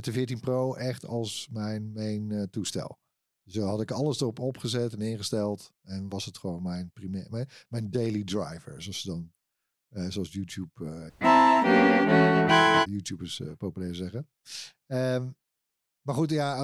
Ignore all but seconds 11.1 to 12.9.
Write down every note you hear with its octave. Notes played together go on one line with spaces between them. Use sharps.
C4 E4 E5 A5 A#5
F#3 A#3 B3 C#4 D4 G4
E3 G#3 A3 C#4 F#4
E4 A4 G5 C6 F#6 G#6